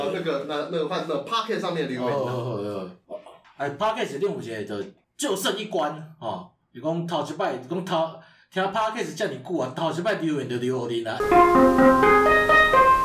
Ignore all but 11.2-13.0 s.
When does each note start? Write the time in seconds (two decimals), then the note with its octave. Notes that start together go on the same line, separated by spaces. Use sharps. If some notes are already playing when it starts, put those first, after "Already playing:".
Already playing: G#4
11.32 F4
11.55 C4
11.78 C4
12.03 G#4
12.26 D#5
12.49 D#5
12.73 C5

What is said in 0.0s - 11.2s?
好，那个那那个换那 Podcast 上面的留言。哦 哎，Podcast 另一个就 就剩一关哦，你讲头一摆，讲头。听 Podcast 遮尔久啊，头一摆留言就留互恁啊！